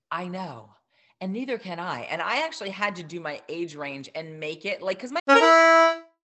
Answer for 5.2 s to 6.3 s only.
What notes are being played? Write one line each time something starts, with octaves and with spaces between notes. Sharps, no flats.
C#4
A#4
E4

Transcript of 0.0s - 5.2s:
I know. And neither can I. And I actually had to do my age range and make it like, because my